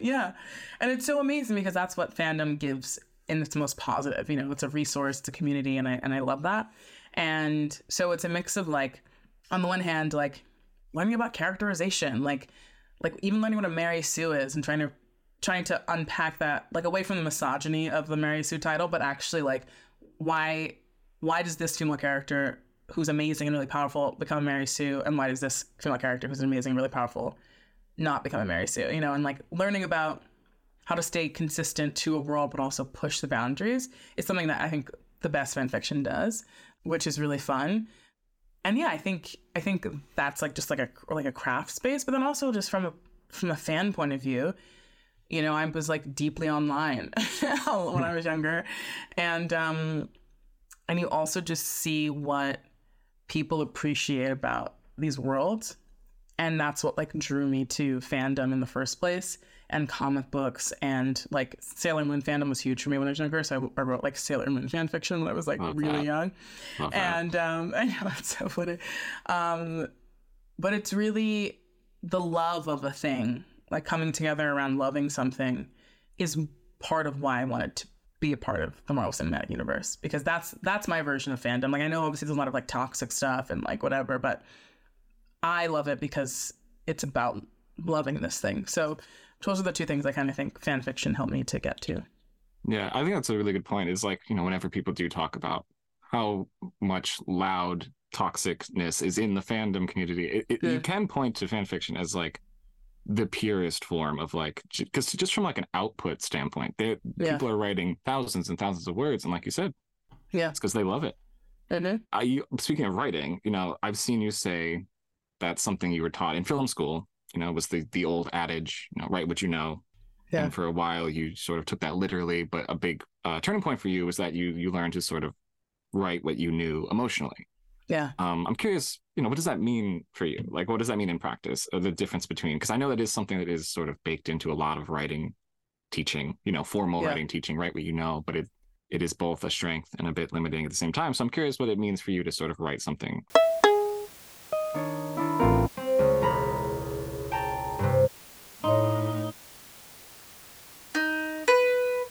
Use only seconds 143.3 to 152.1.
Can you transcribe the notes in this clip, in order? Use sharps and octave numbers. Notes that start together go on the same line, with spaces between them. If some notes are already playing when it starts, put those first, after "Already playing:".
E5
G#4
D#5
D#3 D4 C#5
D#3 D4 E4
A1 C4 D4 F4 A#4
C4
C#2
E1 A#5 B5
G5 A5 A#5
G2 C3
A2 D#4 C#5 D#5 C6
D#4
B4